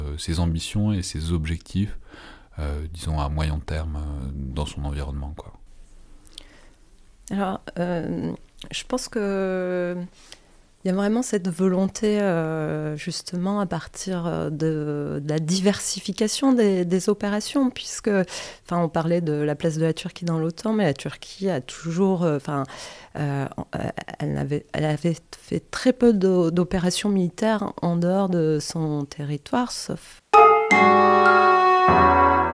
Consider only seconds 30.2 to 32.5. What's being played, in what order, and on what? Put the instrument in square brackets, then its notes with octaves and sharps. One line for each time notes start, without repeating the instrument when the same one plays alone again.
[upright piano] A4 F5 [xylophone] G#5 D#6
[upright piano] G#2 G#5 [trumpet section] G3 G#4 [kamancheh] F#4 [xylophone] C7
[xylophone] F6
[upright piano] E2 [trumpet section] C#4 B5